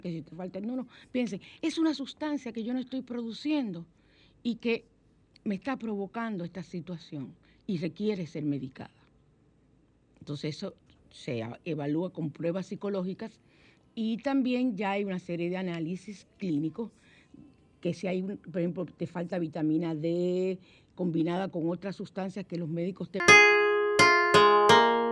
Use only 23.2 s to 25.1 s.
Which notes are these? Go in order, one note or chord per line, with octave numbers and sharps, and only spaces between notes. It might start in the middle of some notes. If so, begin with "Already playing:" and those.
Already playing: F4
G#4
F4
G#3
A#3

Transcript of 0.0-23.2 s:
que si te falta... No, no, piensen, es una sustancia que yo no estoy produciendo y que me está provocando esta situación y requiere ser medicada. Entonces eso se evalúa con pruebas psicológicas y también ya hay una serie de análisis clínicos que si hay, por ejemplo, te falta vitamina D combinada con otras sustancias que los médicos te